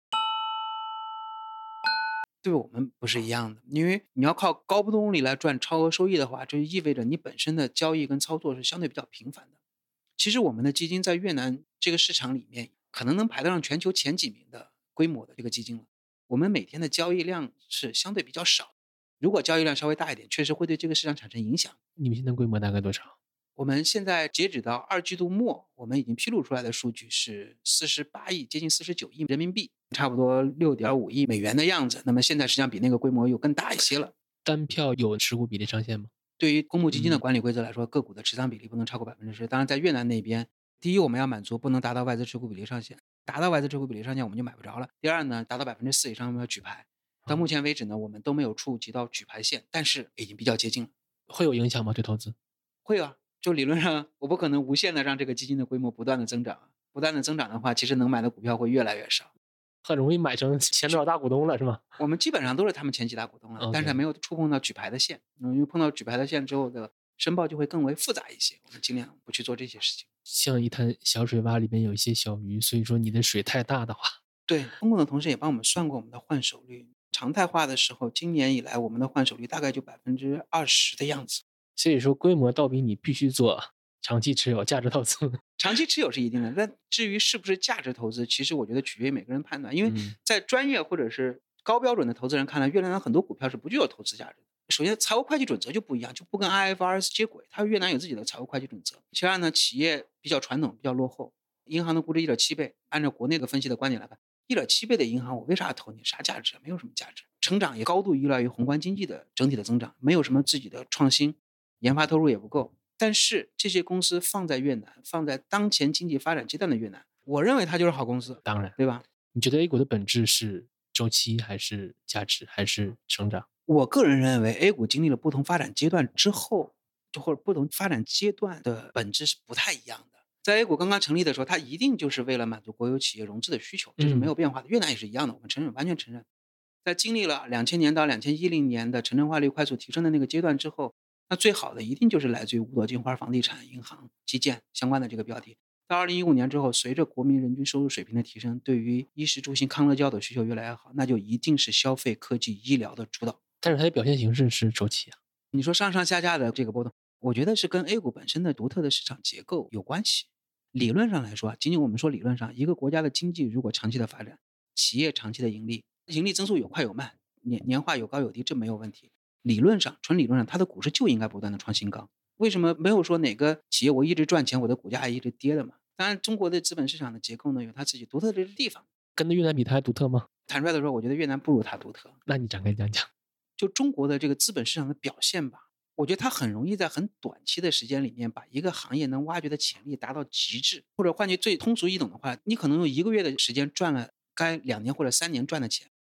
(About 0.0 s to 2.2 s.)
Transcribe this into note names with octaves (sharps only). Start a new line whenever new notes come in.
A5 E6 F#7
A5 F#6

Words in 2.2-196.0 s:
对我们不是一样的，因为你要靠高波动率来赚超额收益的话，就意味着你本身的交易跟操作是相对比较频繁的。其实我们的基金在越南这个市场里面，可能能排得上全球前几名的规模的这个基金了。我们每天的交易量是相对比较少，如果交易量稍微大一点，确实会对这个市场产生影响。你们现在规模大概多少？我们现在截止到二季度末，我们已经披露出来的数据是四十八亿，接近四十九亿人民币，差不多六点五亿美元的样子。那么现在实际上比那个规模又更大一些了。单票有持股比例上限吗？对于公募基金的管理规则来说，个股的持仓比例不能超过百分之十。当然，在越南那边，第一我们要满足不能达到外资持股比例上限。达到外资持股比例上限，我们就买不着了。第二呢，达到百分之四以上，我们要举牌。到目前为止呢，我们都没有触及到举牌线，但是已经比较接近了。会有影响吗？对投资？会啊，就理论上，我不可能无限的让这个基金的规模不断的增长。不断的增长的话，其实能买的股票会越来越少，很容易买成前多少大股东了，是吗？我们基本上都是他们前几大股东了，但是还没有触碰到举牌的线。因为碰到举牌的线之后的申报就会更为复杂一些，我们尽量不去做这些事情。像一滩小水洼里面有一些小鱼，所以说你的水太大的话，对，风控的同事也帮我们算过我们的换手率，常态化的时候，今年以来我们的换手率大概就百分之二十的样子。所以说规模倒逼你必须做长期持有价值投资。长期持有是一定的，但至于是不是价值投资，其实我觉得取决于每个人判断，因为在专业或者是高标准的投资人看来，越南很多股票是不具有投资价值的。首先，财务会计准则就不一样，就不跟 IFRS 接轨。它越南有自己的财务会计准则。其二呢，企业比较传统，比较落后。银行的估值一点七倍，按照国内的分析的观点来看，一点七倍的银行，我为啥要投你？啥价值？没有什么价值。成长也高度依赖于宏观经济的整体的增长，没有什么自己的创新，研发投入也不够。但是这些公司放在越南，放在当前经济发展阶段的越南，我认为它就是好公司。当然，对吧？你觉得 A 股的本质是周期，还是价值，还是成长？我个人认为，A 股经历了不同发展阶段之后，就或者不同发展阶段的本质是不太一样的。在 A 股刚刚成立的时候，它一定就是为了满足国有企业融资的需求，这是没有变化的。越南也是一样的，我们承认，完全承认。在经历了两千年到两千一零年的城镇化率快速提升的那个阶段之后，那最好的一定就是来自于五朵金花、房地产、银行、基建相关的这个标的。到二零一五年之后，随着国民人均收入水平的提升，对于衣食住行、康乐教的需求越来越好，那就一定是消费、科技、医疗的主导。但是它的表现形式是周期啊。你说上上下下的这个波动，我觉得是跟 A 股本身的独特的市场结构有关系。理论上来说，仅仅我们说理论上，一个国家的经济如果长期的发展，企业长期的盈利，盈利增速有快有慢，年年化有高有低，这没有问题。理论上，纯理论上，它的股市就应该不断的创新高。为什么没有说哪个企业我一直赚钱，我的股价还一直跌的嘛？当然，中国的资本市场的结构呢，有它自己独特的地方。跟越南比，它还独特吗？坦率的说，我觉得越南不如它独特。那你展开讲讲。就中国的这个资本市场的表现吧，我觉得它很容易在很短期的时间里面，把一个行业能挖掘的潜力达到极致。或者换句最通俗易懂的话，你可能用一个月的时间赚了该两年或者三年赚的钱。